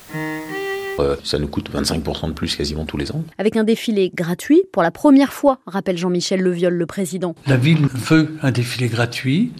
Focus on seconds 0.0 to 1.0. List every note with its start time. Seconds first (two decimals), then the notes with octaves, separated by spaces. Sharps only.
0.10 D#3
0.51 G4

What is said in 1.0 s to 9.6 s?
Euh, ça nous coûte 25% de plus quasiment tous les ans. Avec un défilé gratuit pour la première fois, rappelle Jean-Michel Leviol, le président. La ville veut un défilé gratuit